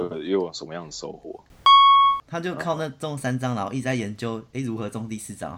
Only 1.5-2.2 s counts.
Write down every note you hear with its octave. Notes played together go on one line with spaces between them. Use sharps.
C#6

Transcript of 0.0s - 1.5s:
又有什么样的收获？